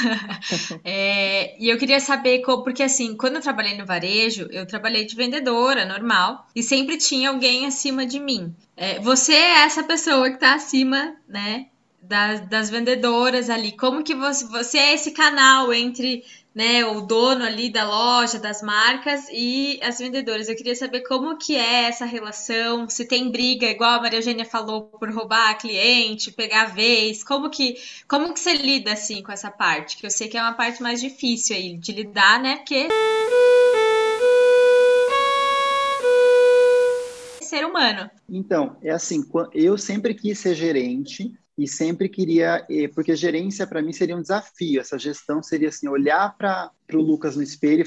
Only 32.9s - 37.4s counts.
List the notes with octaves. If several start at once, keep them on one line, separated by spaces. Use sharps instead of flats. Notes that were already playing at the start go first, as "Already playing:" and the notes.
Already playing: A4
B4
A4
B4
C#5
B4